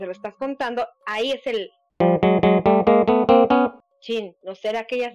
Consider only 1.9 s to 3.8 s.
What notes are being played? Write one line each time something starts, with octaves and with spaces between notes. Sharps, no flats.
F3 G3
F#3 G#3
F#3 G#3
G3 A3
G#3 A#3
A3 B3
A#3 C4
B3 C#4